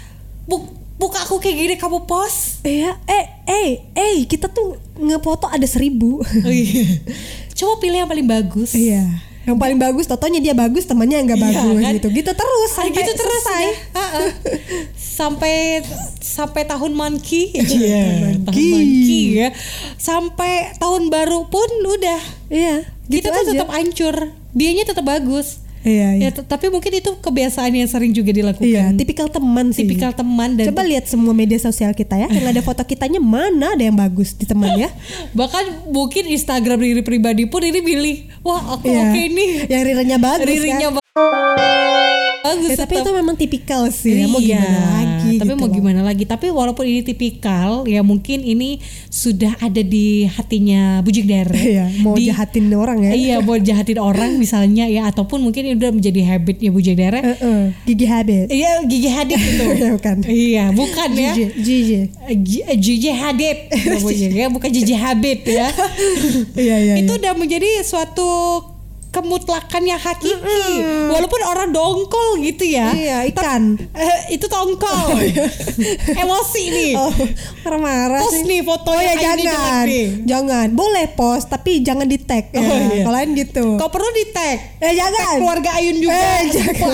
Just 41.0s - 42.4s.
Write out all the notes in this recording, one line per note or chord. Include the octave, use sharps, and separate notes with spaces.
D#4 D6
C#4 G5
C5 F#5
F#5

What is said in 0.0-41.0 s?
Buk buka aku kayak gini kamu post? Iya. Eh, eh, eh, kita tuh ngefoto ada seribu. Oh iya. Coba pilih yang paling bagus. Iya. Yang paling bagus, totonya dia bagus, temannya yang nggak Iya, bagus kan? gitu. Gitu terus Ah, sampai gitu terus selesai. ya. Heeh. sampai sampai tahun monkey. Iya, tahun monkey. ya. Sampai tahun baru pun udah. Iya, gitu kita tuh aja. tetap hancur. Dianya tetap bagus. Iya, iya. Ya, tapi mungkin itu kebiasaan yang sering juga dilakukan. Iya, tipikal teman sih. Tipikal teman dan Coba lihat semua media sosial kita ya, yang ada foto kitanya mana ada yang bagus di teman ya? bahkan mungkin Instagram diri pribadi pun ini pilih wah aku Iya. oke nih Yang rirenya bagus Rirenya kan?